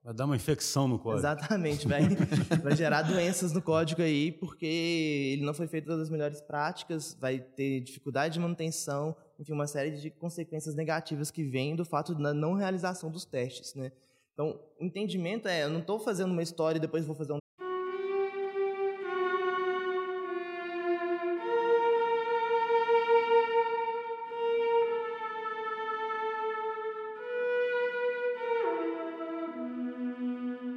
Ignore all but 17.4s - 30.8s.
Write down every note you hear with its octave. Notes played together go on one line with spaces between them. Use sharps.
F#4
G4
G4
F#4
F4
A#4
A#4
A#4
A4
B4
A#4
E4
B3